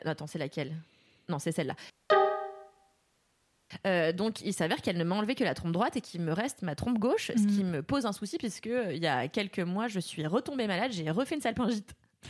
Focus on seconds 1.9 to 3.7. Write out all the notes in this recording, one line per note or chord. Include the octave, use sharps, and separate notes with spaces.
G4 G#4 D#5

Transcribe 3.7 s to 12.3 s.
Euh, donc, il s'avère qu'elle ne m'a enlevé que la trompe droite et qu'il me reste ma trompe gauche, ce qui me pose un souci puisque euh, il y a quelques mois, je suis retombée malade, j'ai refait une salpingite.